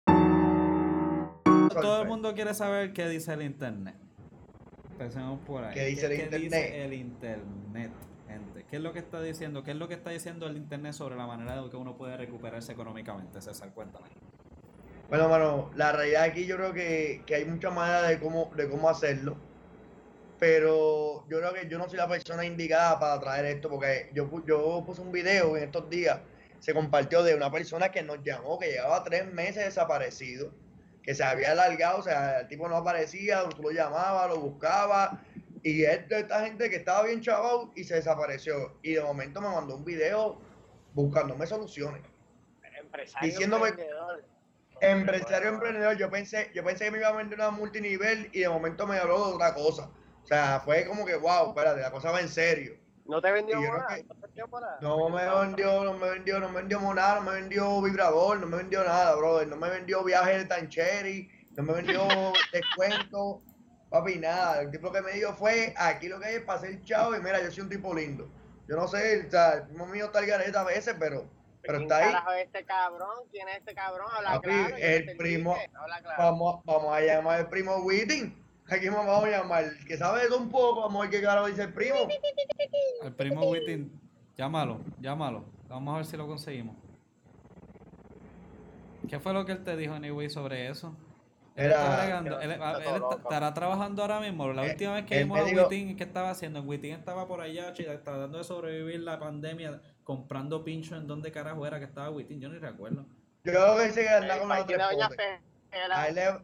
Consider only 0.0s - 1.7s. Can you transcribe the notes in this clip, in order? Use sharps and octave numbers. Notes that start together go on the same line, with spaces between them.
E2 D#3 F#3 A5
D#3 F#3 C#6